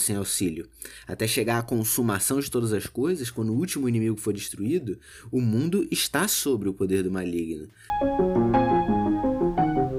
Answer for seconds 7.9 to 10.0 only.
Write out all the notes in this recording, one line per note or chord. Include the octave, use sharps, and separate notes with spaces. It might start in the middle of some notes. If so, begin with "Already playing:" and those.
Already playing: G#5
C#4
F#3
A#2
C4 G#5
F3
G#2
D#4
C4
F3
D#3 F#5
C3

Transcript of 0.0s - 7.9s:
sem auxílio. Até chegar à consumação de todas as coisas, quando o último inimigo for destruído, o mundo está sobre o poder do maligno.